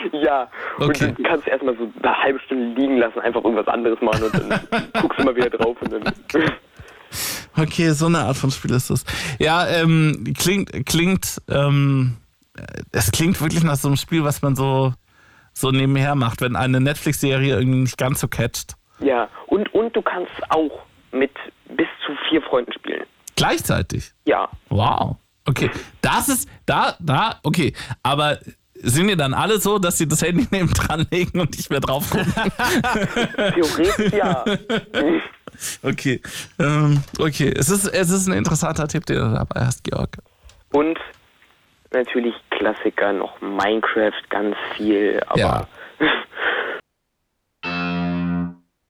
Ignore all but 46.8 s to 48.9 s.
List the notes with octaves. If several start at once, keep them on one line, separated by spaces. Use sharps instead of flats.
F2 A4